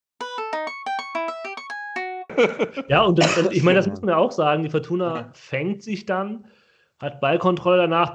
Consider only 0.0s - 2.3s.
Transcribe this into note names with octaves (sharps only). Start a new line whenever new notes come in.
B4
A4
D#4
C#6
G5
C#6
E4
E5
G4
C#6
G#5
F#4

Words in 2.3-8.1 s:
Ja, und das, ich meine, das muss man ja auch sagen. Die Fortuna fängt sich dann, hat Ballkontrolle danach.